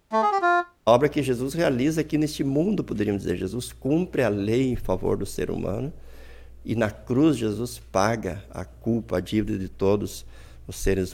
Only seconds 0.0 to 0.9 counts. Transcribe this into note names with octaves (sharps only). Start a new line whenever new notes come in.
A3
G#4
G4
F4